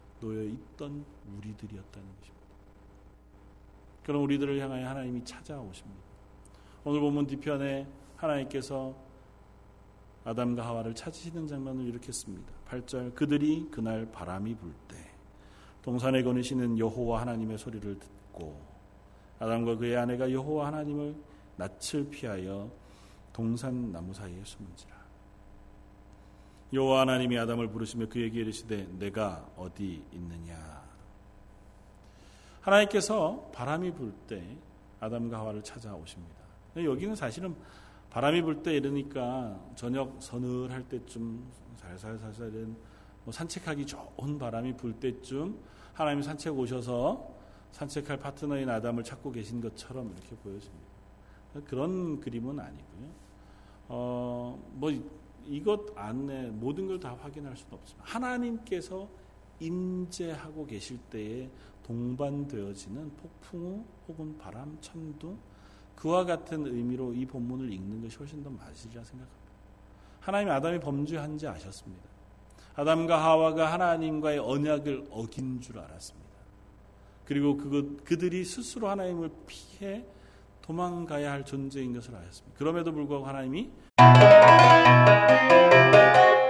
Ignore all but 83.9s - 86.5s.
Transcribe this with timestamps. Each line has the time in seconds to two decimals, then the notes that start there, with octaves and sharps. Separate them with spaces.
83.98 B2 E4
84.15 E4
84.21 G#3
84.31 D#4
84.42 B2
84.48 E4
84.59 B3 F4
84.70 E4
84.85 B2
85.07 G#3
85.28 C4 D#4
85.50 F3 E4
85.71 C3 E4
85.93 G#3 F4
86.14 C4 F#4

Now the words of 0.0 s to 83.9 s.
놓여 있던 우리들이었다는 것입니다. 그런 우리들을 향하여 하나님이 찾아오십니다. 오늘 본문 뒤편에 하나님께서 아담과 하와를 찾으시는 장면을 이렇게 씁니다. 8절 그들이 그날 바람이 불 때 동산에 거니시는 여호와 하나님의 소리를 듣고 아담과 그의 아내가 여호와 하나님을 낯을 피하여 동산 나무 사이에 숨은지라 여호와 하나님이 아담을 부르시며 그에게 이르시되 내가 어디 있느냐 하나님께서 바람이 불 때 아담과 하와를 찾아오십니다. 여기는 사실은 바람이 불 때 이러니까 저녁 서늘할 때쯤 살살살살은 뭐 산책하기 좋은 바람이 불 때쯤 하나님이 산책 오셔서 산책할 파트너인 아담을 찾고 계신 것처럼 이렇게 보여집니다. 그런 그림은 아니고요. 어, 뭐 이것 안에 모든 걸 다 확인할 수는 없지만 하나님께서 임재하고 계실 때에 동반되어지는 폭풍우 혹은 바람, 천둥 그와 같은 의미로 이 본문을 읽는 것이 훨씬 더 맞으리라 생각합니다. 하나님 아담이 범죄한지 아셨습니다. 아담과 하와가 하나님과의 언약을 어긴 줄 알았습니다. 그리고 그 그들이 스스로 하나님을 피해 도망가야 할 존재인 것을 알았습니다. 그럼에도 불구하고 하나님이